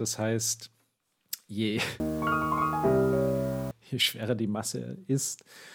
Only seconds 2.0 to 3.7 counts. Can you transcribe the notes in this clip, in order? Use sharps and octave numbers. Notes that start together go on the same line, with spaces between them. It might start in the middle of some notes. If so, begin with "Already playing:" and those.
Already playing: D#2 D#3 A#3 D#4
C#6 F6
D#6
C#6
C6
C#6
D#6
G#5
C2 C3 G3
C#5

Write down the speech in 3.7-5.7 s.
je schwerer die Masse ist,